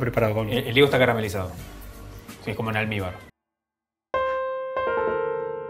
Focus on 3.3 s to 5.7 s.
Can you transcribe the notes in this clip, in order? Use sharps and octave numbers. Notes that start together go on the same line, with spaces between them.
C5
C5
A#4
A4
A#4